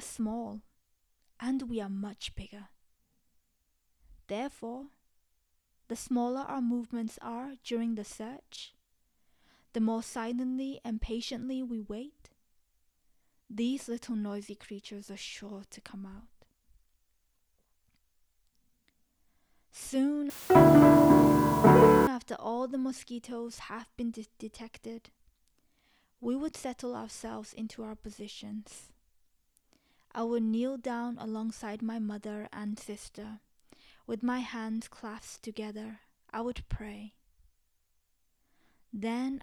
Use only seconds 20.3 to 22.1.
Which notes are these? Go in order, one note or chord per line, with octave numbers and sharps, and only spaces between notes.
F#4
E1 D2 D3 E4
D4
E4
E1 D2 D3
D2 D3 F#3 A3 F#4
B4
A4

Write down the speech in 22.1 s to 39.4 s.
after all the mosquitoes have been de- detected, we would settle ourselves into our positions. I would kneel down alongside my mother and sister. With my hands clasped together, I would pray. Then